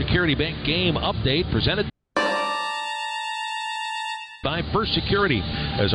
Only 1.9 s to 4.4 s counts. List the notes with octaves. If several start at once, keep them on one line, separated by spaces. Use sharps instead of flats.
D5 A5 A#5